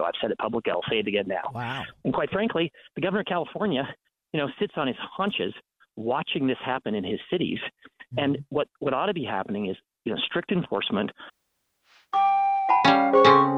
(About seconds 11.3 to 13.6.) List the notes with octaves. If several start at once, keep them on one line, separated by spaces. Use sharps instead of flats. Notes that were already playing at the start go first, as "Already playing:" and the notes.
G5 D6
F#5 A5 B5
G3 C#4 F5 G5
G#4 C5 G5 C#6
C#3 C4 C#4 A4 G5 C6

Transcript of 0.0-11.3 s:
I've said it publicly. I'll say it again now. Wow. And quite frankly, the governor of California, you know, sits on his haunches watching this happen in his cities. Mm-hmm. And what, what ought to be happening is you know, strict enforcement